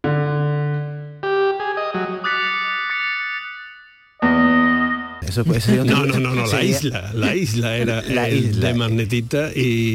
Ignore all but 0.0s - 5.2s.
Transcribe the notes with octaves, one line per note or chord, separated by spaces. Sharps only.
D3
G4
G#4
D#5
F#3
D6 D#6 F#6 A6 B6 C#7
C#7
D6 A6 C#7
E2 D#5